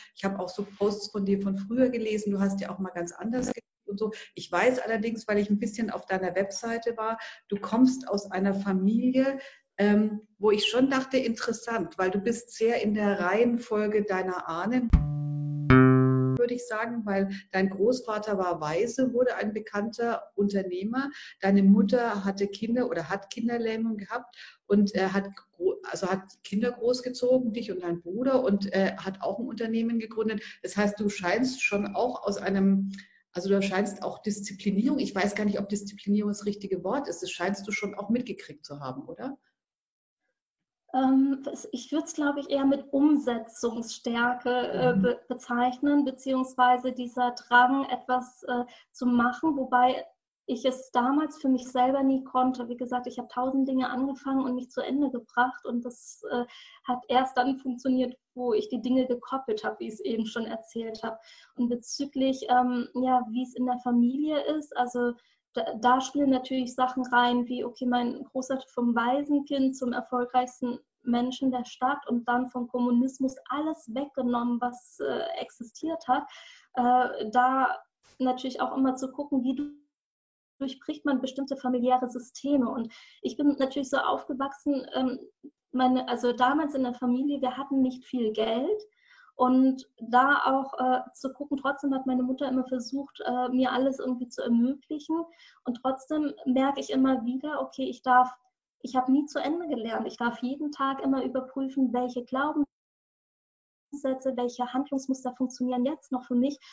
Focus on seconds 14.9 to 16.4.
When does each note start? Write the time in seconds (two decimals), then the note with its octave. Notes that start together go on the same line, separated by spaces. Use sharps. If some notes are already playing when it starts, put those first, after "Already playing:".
14.93 D3
15.70 C3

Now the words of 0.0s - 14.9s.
Ich habe auch so Posts von dir von früher gelesen, du hast ja auch mal ganz anders und so. Ich weiß allerdings, weil ich ein bisschen auf deiner Webseite war, du kommst aus einer Familie, ähm, wo ich schon dachte, interessant, weil du bist sehr in der Reihenfolge deiner Ahnen,